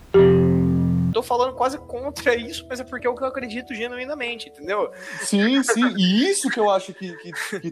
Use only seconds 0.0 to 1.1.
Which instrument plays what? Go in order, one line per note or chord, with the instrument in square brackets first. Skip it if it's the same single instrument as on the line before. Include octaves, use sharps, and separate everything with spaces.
[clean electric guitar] F2 C3 [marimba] G4